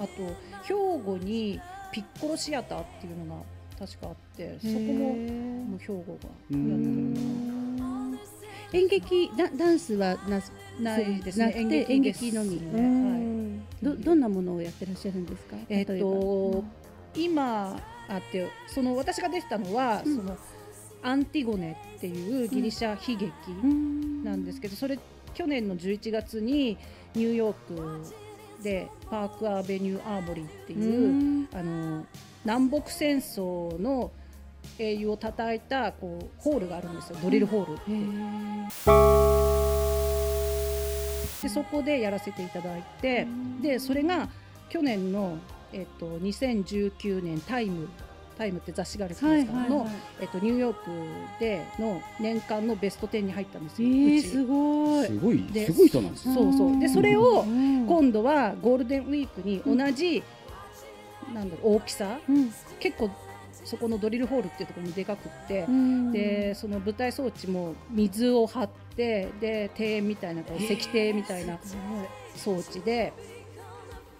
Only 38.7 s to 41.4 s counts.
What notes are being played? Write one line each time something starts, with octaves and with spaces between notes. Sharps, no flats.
C#2 G#4 E5 C#6 D6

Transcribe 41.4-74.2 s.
でそこでやらせていただいてうん。でそれが去年の、えっと2019年タイム タイムって雑誌があるんですはいけどの、はいはい。えっとニューヨーク での年間のベスト10に入ったんですえよ。ー、うち。すごい。すごいですごい人なんですよそうそう。でそれをうん。今度はゴールデンウィークに同じ、なんだろう大きさうん。結構そこのドリルホールっていうところもでかくってう、ん。でその舞台装置も水を張ってで庭園みたいなこう石庭みたいな装置で